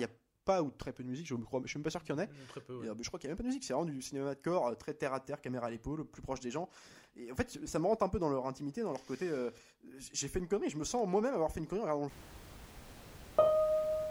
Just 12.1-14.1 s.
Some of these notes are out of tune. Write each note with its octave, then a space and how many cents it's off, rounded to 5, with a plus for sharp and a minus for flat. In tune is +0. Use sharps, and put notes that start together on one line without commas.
D#5 -5